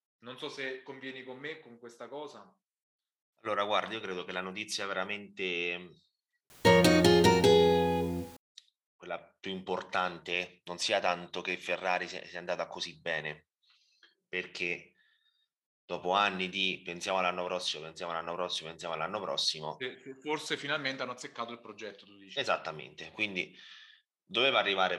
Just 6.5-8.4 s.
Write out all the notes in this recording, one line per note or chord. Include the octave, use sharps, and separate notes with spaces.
F2 F3 A#4 C#5
D#4 F#4
F4 G#4
F#4 A#4
G#4 B4